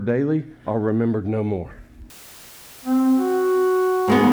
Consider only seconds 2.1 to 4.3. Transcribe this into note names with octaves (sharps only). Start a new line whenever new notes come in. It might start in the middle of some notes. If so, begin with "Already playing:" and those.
C4
F#4
G#2 G#3 B3